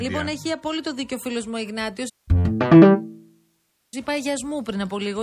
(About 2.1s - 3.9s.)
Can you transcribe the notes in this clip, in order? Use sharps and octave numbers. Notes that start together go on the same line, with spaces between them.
F2
A2
B2
E3
G3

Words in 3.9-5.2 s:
Είπα αγιά μου πριν από λίγο.